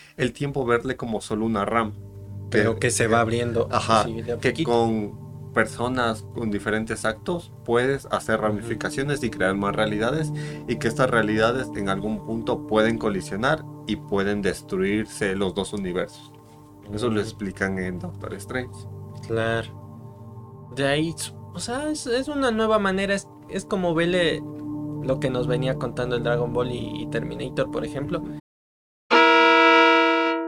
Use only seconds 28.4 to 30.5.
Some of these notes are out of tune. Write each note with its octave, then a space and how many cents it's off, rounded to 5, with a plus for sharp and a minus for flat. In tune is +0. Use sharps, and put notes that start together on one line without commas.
E4 +0 A#4 +25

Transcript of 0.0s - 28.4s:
el tiempo verle como solo una RAM. pero que se va abriendo Ajá, así que con personas con diferentes actos puedes hacer ramificaciones y crear más realidades y que estas realidades en algún punto pueden colisionar y pueden destruirse los dos universos. Eso lo explican en Doctor Strange. Claro. De ahí, o sea, es, es una nueva manera, es, es como verle lo que nos venía contando el Dragon Ball y, y Terminator, por ejemplo,